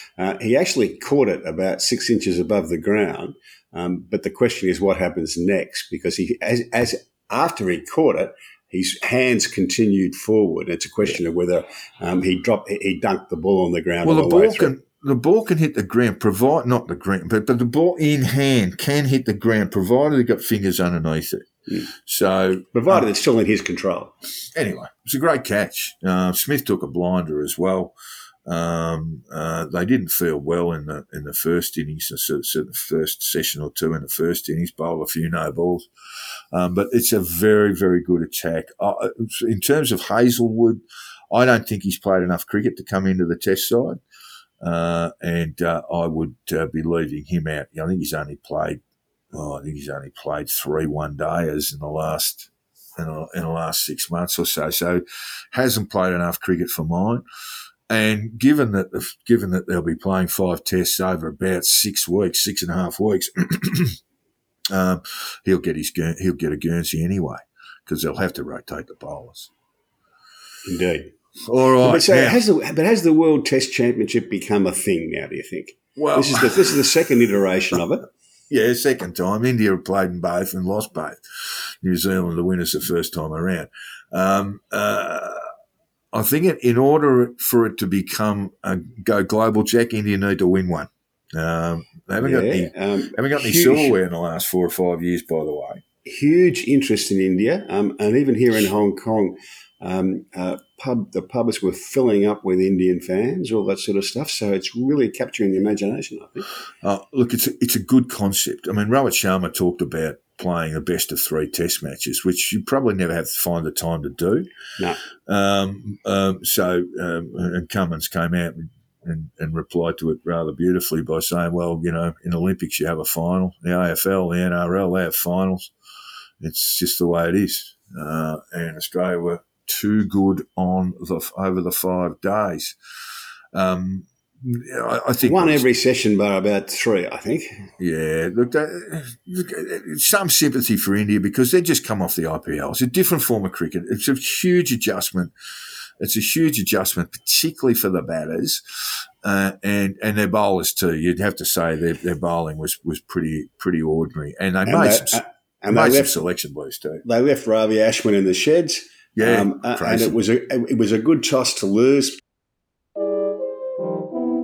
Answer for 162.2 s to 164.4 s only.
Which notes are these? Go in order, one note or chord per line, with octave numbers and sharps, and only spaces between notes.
G3 E4 G#4 D5
C5
D#3 F3 G3 C5
B3 C4 E4